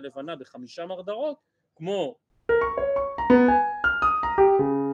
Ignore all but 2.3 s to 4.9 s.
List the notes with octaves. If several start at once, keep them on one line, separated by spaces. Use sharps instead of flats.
A#4
C#6
C#5
C#6
A#5
B3
G#5
F6
D#6
A#5
G4
C#3